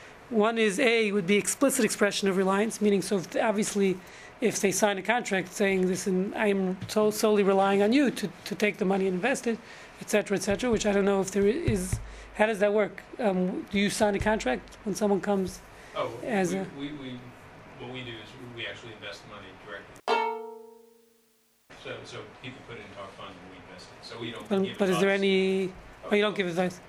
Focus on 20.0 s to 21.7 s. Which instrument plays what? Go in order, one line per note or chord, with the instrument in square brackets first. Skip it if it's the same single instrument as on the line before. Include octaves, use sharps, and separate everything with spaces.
[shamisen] A#3 A4 A#4